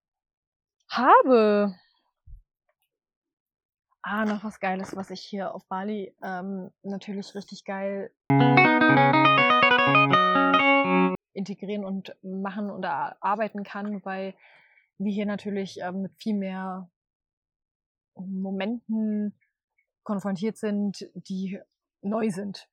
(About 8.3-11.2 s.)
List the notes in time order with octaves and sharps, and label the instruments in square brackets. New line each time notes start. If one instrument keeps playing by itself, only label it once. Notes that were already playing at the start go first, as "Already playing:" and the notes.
Already playing: [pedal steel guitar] C#3
B3
F#4
B3 D#4
D#4
C#3
C#4
C#3 D#4
D#5
B3 C#5
D#5
B3 C#5
B4
C#5
C#3
D#5
F#3 D#5
C#4
D#5
C#4 C#5
F#3